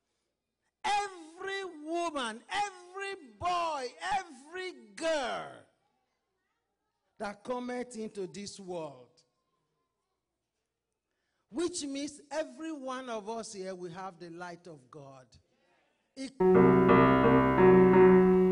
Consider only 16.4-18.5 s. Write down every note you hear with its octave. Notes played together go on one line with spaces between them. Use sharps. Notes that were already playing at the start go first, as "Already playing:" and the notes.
Already playing: F#3
C2
C2
C2
F#3
F#3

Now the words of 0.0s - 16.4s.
every woman, every boy, every girl that cometh into this world. Which means every one of us here we have the light of God. It